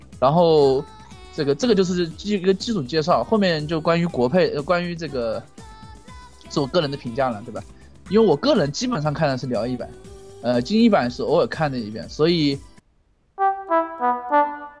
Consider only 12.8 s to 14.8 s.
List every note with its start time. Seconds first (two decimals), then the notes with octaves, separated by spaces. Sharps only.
13.39 G4
13.70 E4
14.01 B3
14.32 D4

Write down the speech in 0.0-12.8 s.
然后这个这个就是基一个基础介绍，后面就关于国配，关于这个是我个人的评价了，对吧？因为我个人基本上看的是辽一版，呃，精一版是偶尔看了一遍，所以